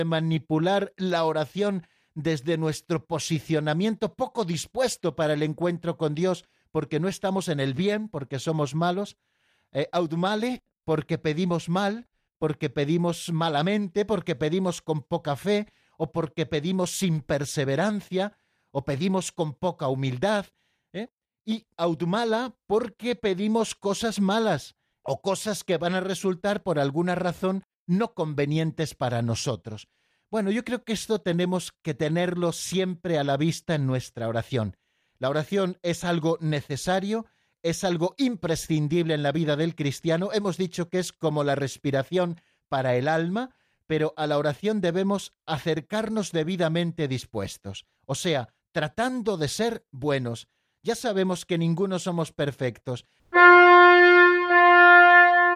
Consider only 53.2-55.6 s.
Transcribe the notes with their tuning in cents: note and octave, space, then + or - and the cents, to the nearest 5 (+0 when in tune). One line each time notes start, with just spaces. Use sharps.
F4 +25
F4 +15